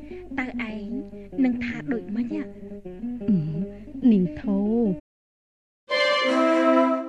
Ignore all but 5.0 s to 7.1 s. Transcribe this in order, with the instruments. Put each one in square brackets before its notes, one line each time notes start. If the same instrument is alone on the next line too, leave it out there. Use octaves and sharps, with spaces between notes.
[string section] C5 D5 C6
[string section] C4 [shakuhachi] E4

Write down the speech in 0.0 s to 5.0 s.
តើឯងនឹងថាដូចម៉េចហ៎អឺនាងធោ